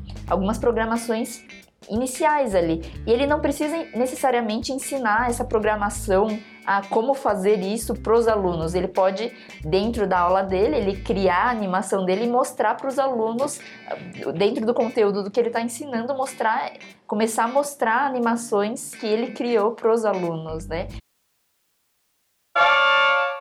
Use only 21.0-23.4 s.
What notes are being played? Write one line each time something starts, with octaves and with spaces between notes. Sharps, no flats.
C#5 D5 F5 A5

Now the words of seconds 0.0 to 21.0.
algumas programações iniciais ali. E ele não precisa necessariamente ensinar essa programação a como fazer isso para os alunos. Ele pode, dentro da aula dele, ele criar a animação dele e mostrar para os alunos, dentro do conteúdo do que ele está ensinando, mostrar, começar a mostrar animações que ele criou para os alunos, né?